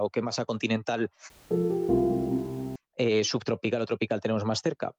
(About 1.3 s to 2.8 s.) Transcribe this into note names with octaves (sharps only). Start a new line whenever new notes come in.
F3 A4
G4
C2 F4
G3
C3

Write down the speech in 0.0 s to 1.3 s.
o qué masa continental